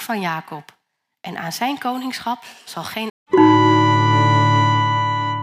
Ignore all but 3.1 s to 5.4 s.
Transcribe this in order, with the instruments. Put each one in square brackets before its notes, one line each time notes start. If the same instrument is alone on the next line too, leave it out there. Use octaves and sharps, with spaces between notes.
[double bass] A2 D3 [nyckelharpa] D4 B5 [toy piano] D#4 F#4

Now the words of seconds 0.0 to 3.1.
van Jacob. En aan zijn koningschap zal geen